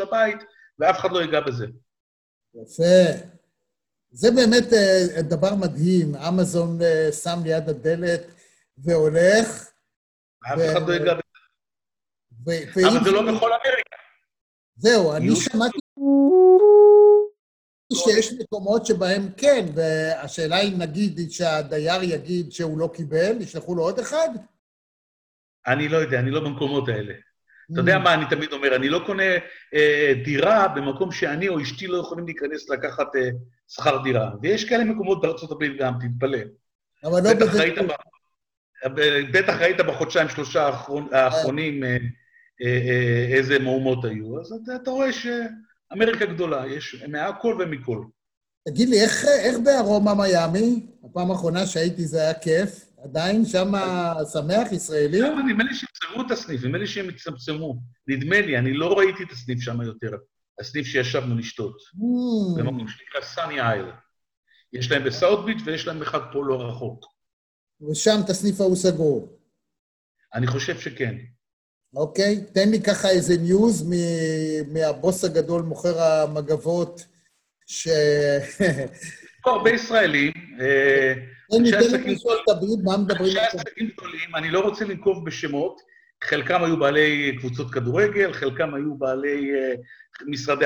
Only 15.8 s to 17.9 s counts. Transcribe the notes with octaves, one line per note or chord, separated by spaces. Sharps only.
C#4
F#4
G#4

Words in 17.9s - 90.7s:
שיש מקומות שבהם כן, והשאלה היא, נגיד, שהדייר יגיד שהוא לא קיבל, ישלחו לו עוד אחד? אני לא יודע, אני לא במקומות האלה. אתה יודע. מה אני תמיד אומר, אני לא קונה אה, דירה במקום שאני או אשתי לא יכולים להיכנס לקחת אה, שכר דירה. ויש כאלה מקומות בארצות הברית גם, תתפלא. אבל לא בטח ראית, בטח ראית בחודשיים, שלושה האחרון, האחרונים אה, אה, אה, איזה מהומות היו, אז אתה, אתה רואה שאמריקה גדולה, יש מהכל ומכל. תגיד לי, איך, איך בארומה מיאמי? הפעם האחרונה שהייתי זה היה כיף. עדיין שם שמח, ישראלי? למה? נדמה לי סגרו את הסניף, נדמה לי שהם הצטמצמו. נדמה לי, אני לא ראיתי את הסניף שם יותר. הסניף שישבנו לשתות. Mm. במקום שנקרא סאני איילס. יש להם בסאות' ביץ' ויש להם אחד פה לא רחוק. ושם את הסניף ההוא סגרו. אני חושב שכן. אוקיי, תן לי ככה איזה news מהבוס הגדול, מוכר המגבות, ש... פה הרבה ישראלים. אה? עסקים גדולים, אני לא רוצה לנקוב בשמות, חלקם היו בעלי קבוצות כדורגל, חלקם היו בעלי אה, משרדי